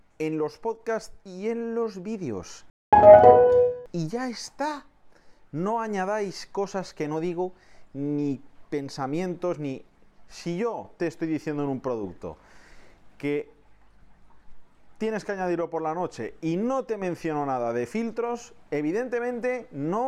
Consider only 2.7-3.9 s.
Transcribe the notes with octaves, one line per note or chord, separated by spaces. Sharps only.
G#5
D#5
F#5
B4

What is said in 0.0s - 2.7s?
en los podcasts y en los vídeos.